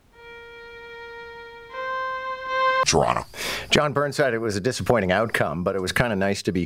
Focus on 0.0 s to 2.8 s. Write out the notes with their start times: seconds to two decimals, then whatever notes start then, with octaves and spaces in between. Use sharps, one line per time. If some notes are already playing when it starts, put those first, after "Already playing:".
0.16 A#4
1.71 C5
2.48 C5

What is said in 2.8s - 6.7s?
Toronto. John Burnside, it was a disappointing outcome, but it was kind of nice to be